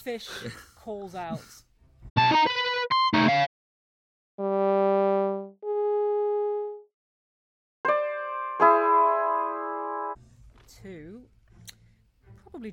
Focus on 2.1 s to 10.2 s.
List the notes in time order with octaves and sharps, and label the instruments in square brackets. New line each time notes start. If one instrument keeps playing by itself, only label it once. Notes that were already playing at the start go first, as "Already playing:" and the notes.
[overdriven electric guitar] B1 A5
D#4 A#5
B4
C6
A3 D#4
C#5 F5
[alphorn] G3
G#4
[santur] C5 D5
E4 G#4 C5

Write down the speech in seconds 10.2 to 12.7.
to probably